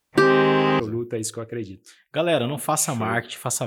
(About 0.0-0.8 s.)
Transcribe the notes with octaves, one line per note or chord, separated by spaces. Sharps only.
D#3 G#3 C4 G4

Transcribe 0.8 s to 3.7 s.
eu luto, é isso que eu acredito. Galera, não faça Show. marketing, faça